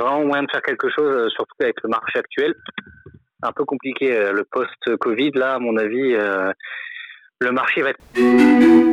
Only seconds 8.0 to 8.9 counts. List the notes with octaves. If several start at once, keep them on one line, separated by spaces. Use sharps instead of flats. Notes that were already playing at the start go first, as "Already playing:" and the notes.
B3 F#4
D4
E4